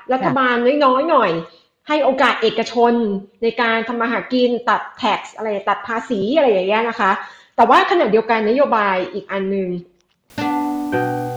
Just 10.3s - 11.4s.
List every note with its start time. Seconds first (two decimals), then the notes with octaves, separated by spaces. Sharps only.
10.38 B3 D4
10.92 B2 G5